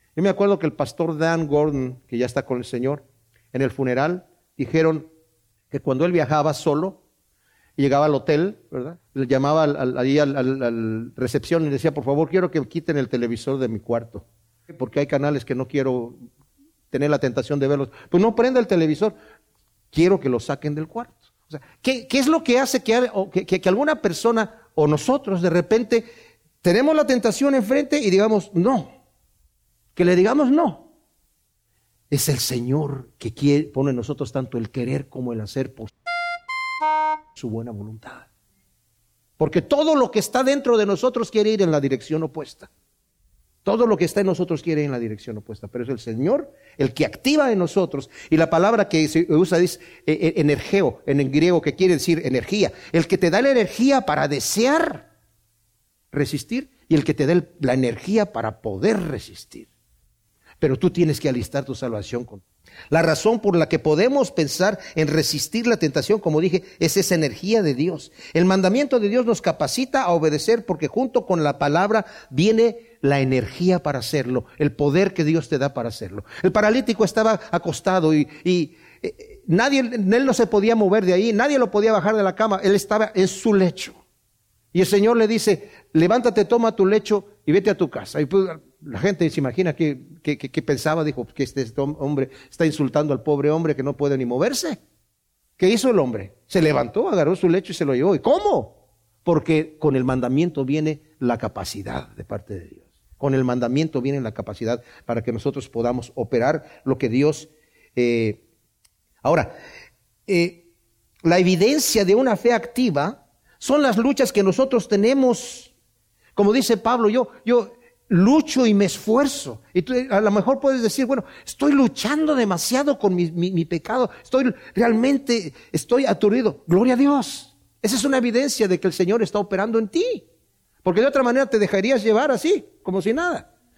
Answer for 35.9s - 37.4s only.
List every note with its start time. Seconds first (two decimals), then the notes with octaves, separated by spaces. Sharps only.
36.07 F5
36.49 C6
36.81 D#4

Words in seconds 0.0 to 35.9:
Yo me acuerdo que el pastor Dan Gordon, que ya está con el Señor, en el funeral, dijeron que cuando él viajaba solo, llegaba al hotel, ¿verdad? Le llamaba al, ahí al, al, recepción y decía, por favor, quiero que quiten el televisor de mi cuarto, porque hay canales que no quiero tener la tentación de verlos. Pues no prenda el televisor, quiero que lo saquen del cuarto. O sea, ¿qué, es lo que hace que, que, alguna persona o nosotros de repente tenemos la tentación enfrente y digamos no. Que le digamos no. Es el Señor que quiere, pone en nosotros tanto el querer como el hacer por